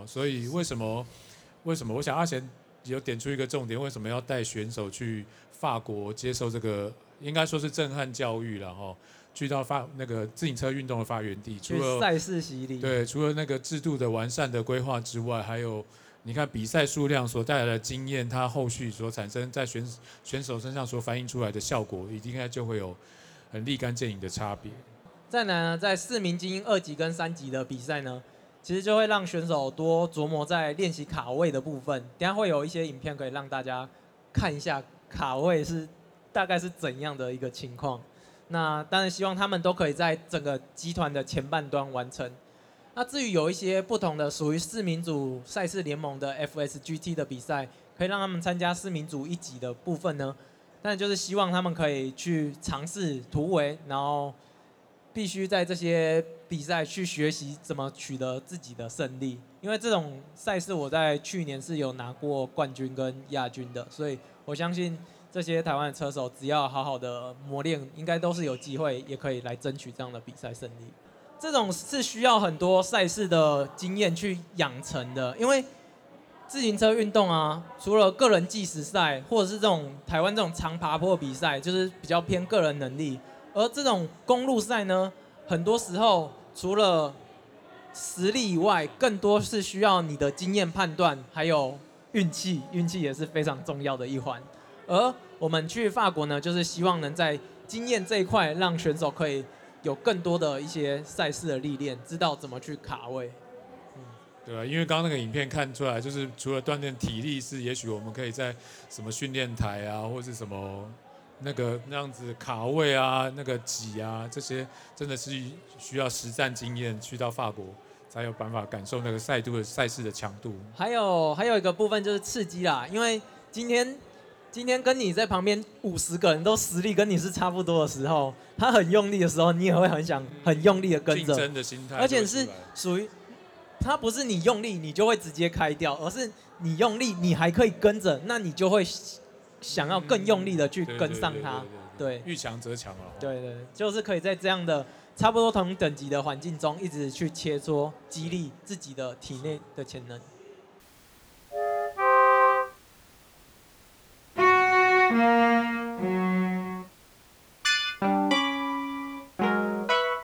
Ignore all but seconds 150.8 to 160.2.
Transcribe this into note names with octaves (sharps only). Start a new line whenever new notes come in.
G#4 D5 F5
G4 C5 C6 D#6
F#4
A#3
F#3
D6 F#6 A6 C7 D#7
G3 D4
C#4 B5 D6
F#3 G#3 A#4
B4 E5 B5 C#6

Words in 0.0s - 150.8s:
所以为什么？为什么？我想阿贤有点出一个重点，为什么要带选手去法国接受这个？应该说是震撼教育了哈。去到发那个自行车运动的发源地，除了赛事洗礼，对，除了那个制度的完善的规划之外，还有你看比赛数量所带来的经验，它后续所产生在选选手身上所反映出来的效果，应该就会有很立竿见影的差别。再来呢，在市民精英二级跟三级的比赛呢，其实就会让选手多琢磨在练习卡位的部分。等下会有一些影片可以让大家看一下卡位是大概是怎样的一个情况。那当然希望他们都可以在整个集团的前半段完成。那至于有一些不同的属于市民组赛事联盟的 FSGT 的比赛，可以让他们参加市民组一级的部分呢，但就是希望他们可以去尝试突围，然后必须在这些比赛去学习怎么取得自己的胜利。因为这种赛事我在去年是有拿过冠军跟亚军的，所以我相信。这些台湾的车手只要好好的磨练，应该都是有机会，也可以来争取这样的比赛胜利。这种是需要很多赛事的经验去养成的，因为自行车运动啊，除了个人计时赛，或者是这种台湾这种长爬坡比赛，就是比较偏个人能力。而这种公路赛呢，很多时候除了实力以外，更多是需要你的经验判断，还有运气，运气也是非常重要的一环。而我们去法国呢，就是希望能在经验这一块，让选手可以有更多的一些赛事的历练，知道怎么去卡位。嗯，对啊，因为刚刚那个影片看出来，就是除了锻炼体力，是也许我们可以在什么训练台啊，或是什么那个那样子卡位啊，那个挤啊，这些真的是需要实战经验，去到法国才有办法感受那个赛度的赛事的强度。还有还有一个部分就是刺激啦，因为今天。今天跟你在旁边五十个人都实力跟你是差不多的时候，他很用力的时候，你也会很想很用力的跟着，竞争的心态，而且是属于他不是你用力你就会直接开掉，而是你用力你还可以跟着，那你就会想要更用力的去跟上他，对，遇强则强了，对对，就是可以在这样的差不多同等级的环境中，一直去切磋、激励自己的体内的潜能。